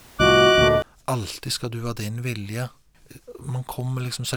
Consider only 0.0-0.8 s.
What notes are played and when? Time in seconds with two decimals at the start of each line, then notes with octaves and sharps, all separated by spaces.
0.20 C2 A2 F3 F#4 D#5 D6 F#6
0.58 D2 A#2 A3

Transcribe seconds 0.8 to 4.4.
alltid skal du ha din vilje. Man kommer liksom så